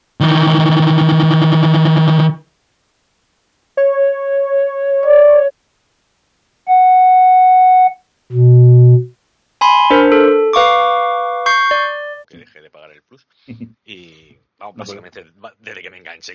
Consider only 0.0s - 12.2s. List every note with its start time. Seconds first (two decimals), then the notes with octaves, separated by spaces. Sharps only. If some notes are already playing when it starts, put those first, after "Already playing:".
0.20 D#3 E3
3.77 C#5
5.06 D5
6.68 F#5
8.32 B2
9.61 G#5 B5 C6
9.90 D4 A#4 C5
10.12 A4
10.53 B4 F5 C#6 D6
11.46 C#6 G6 C7
11.71 D5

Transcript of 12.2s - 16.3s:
que dejé de pagar el Plus y vamos, básicamente desde que me enganché